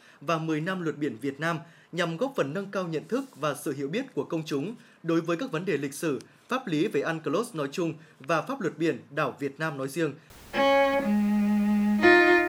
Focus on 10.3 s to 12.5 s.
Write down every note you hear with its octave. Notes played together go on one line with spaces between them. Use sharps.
C#4
G#3
D#4 F4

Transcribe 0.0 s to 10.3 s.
và 10 năm luật biển Việt Nam nhằm góp phần nâng cao nhận thức và sự hiểu biết của công chúng đối với các vấn đề lịch sử, pháp lý về UNCLOS nói chung và pháp luật biển đảo Việt Nam nói riêng,